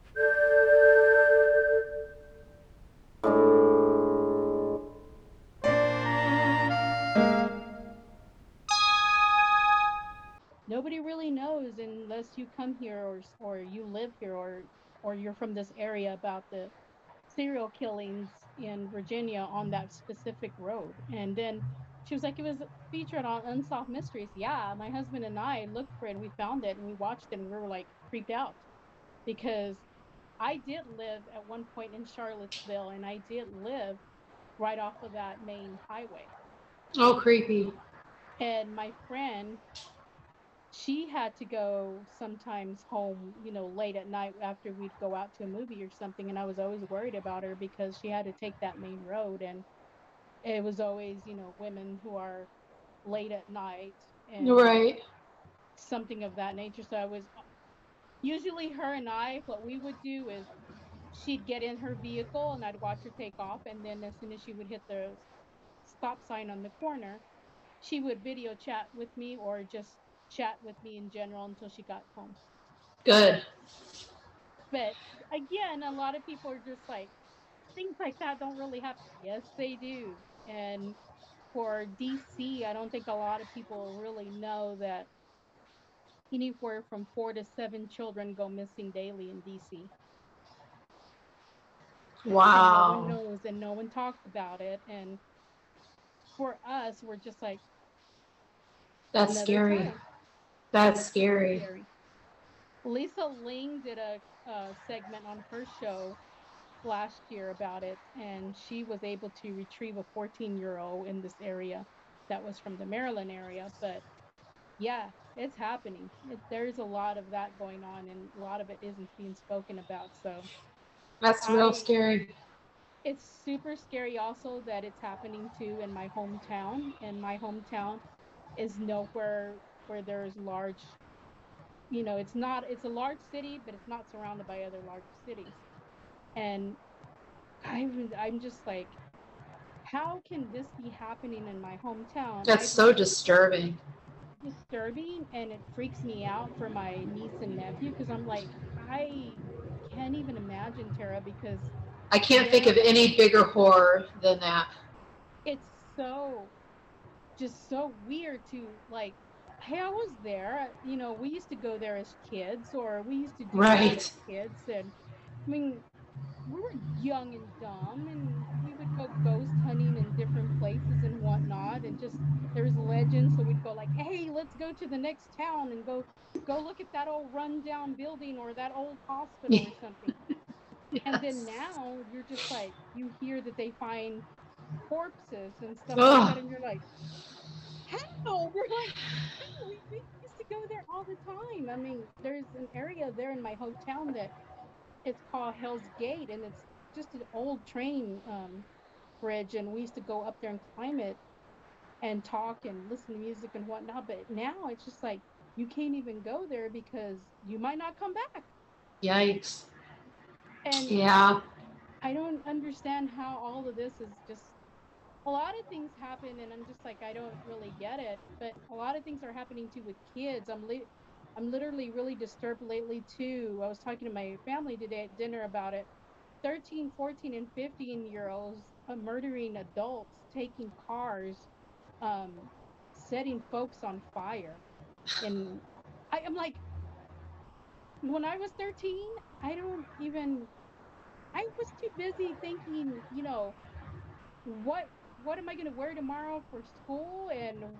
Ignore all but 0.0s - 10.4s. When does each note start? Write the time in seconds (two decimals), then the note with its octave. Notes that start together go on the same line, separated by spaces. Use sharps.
0.16 A4 D5 G6
3.24 A2 G#3 D4
5.64 A#2 D4 C5 D5
6.05 A#5
6.70 F5
7.15 G#3 A#3
8.69 G#5 D#6